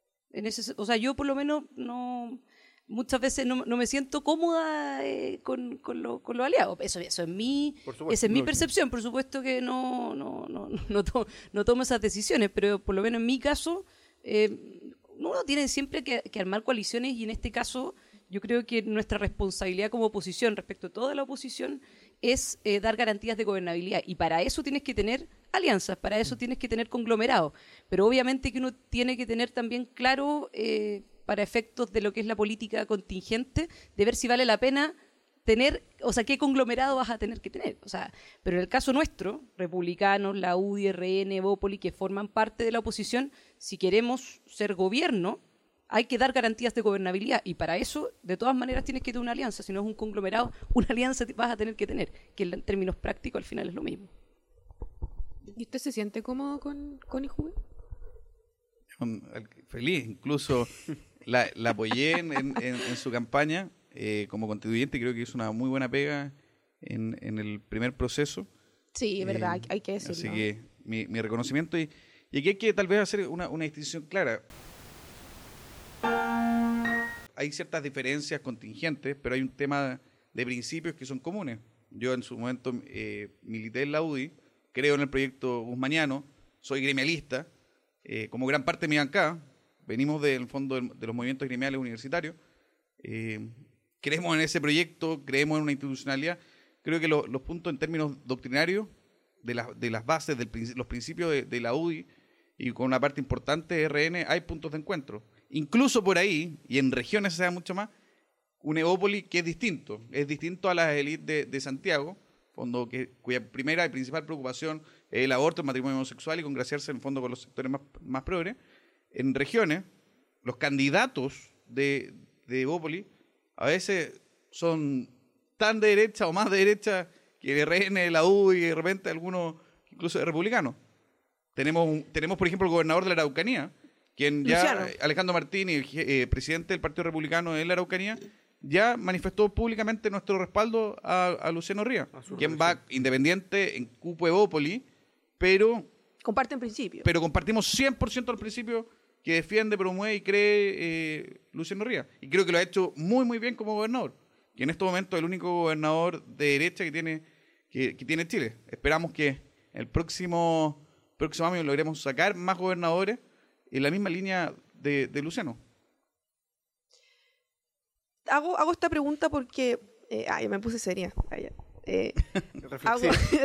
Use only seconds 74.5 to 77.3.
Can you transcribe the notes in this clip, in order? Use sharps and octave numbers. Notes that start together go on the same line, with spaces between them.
A#3 G5 A5 F6
A#6